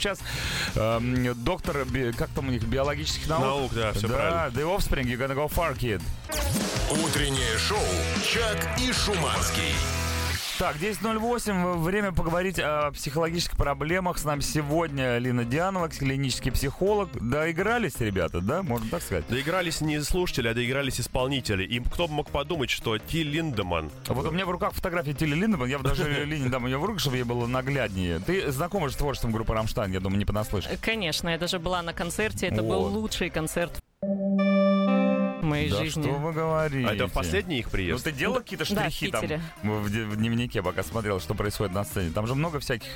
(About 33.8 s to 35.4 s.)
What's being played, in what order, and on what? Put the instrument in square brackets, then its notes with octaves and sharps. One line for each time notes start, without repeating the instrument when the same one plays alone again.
[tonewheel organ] G3
[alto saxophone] D5
C4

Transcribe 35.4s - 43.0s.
в моей Да жизни. что вы говорите? А это в последний их Ну, приезд? ты делала какие-то Да, в штрихи там в, в дневнике, пока смотрел, что происходит на сцене? Там же много всяких...